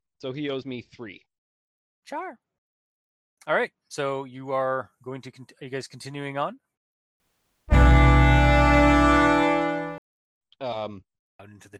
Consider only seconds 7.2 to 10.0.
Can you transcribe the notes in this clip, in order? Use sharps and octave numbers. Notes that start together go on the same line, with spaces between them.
B1 C3 E3 D4